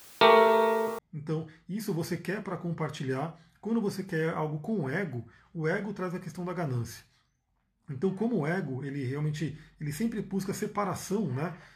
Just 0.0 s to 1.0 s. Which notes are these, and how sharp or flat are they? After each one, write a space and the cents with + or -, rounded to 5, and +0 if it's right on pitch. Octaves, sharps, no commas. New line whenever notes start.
A3 +15 G4 +0 A#4 +5